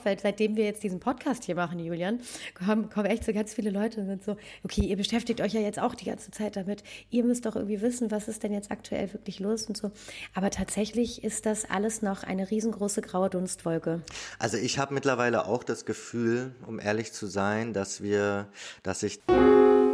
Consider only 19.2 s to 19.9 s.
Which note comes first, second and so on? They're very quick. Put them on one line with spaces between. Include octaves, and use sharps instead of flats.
F#4 C4 G#4